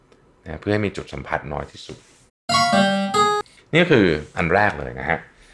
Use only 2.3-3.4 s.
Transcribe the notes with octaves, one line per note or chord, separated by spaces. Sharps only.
F5 B5 C#6
G3
G#4